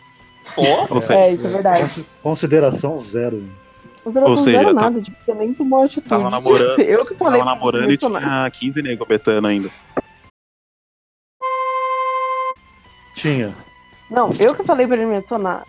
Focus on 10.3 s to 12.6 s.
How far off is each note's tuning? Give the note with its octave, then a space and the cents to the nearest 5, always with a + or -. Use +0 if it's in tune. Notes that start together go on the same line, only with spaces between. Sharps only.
C5 -20 C6 +0